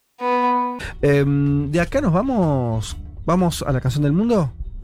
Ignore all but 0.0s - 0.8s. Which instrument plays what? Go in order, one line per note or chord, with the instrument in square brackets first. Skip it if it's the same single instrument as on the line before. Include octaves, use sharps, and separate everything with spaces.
[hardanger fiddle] B3